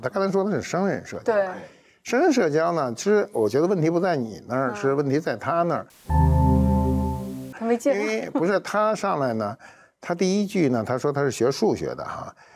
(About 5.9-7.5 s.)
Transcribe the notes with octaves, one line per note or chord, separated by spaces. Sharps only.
D#2 C3 G3 A5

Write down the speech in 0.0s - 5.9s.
他刚才说的是生人社交，对，生人社交呢，其实我觉得问题不在你那儿，是问题在他那儿。